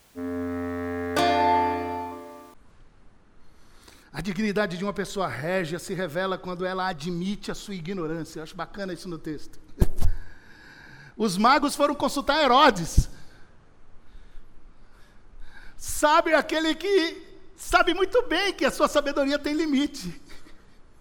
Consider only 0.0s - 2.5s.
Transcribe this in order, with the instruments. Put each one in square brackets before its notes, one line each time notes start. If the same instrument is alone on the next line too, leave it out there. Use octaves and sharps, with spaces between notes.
[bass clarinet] F2
[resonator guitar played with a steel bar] D4 F4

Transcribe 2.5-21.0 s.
A dignidade de uma pessoa régia se revela quando ela admite a sua ignorância. Eu acho bacana isso no texto. Os magos foram consultar Herodes. Sabe aquele que sabe muito bem que a sua sabedoria tem limite.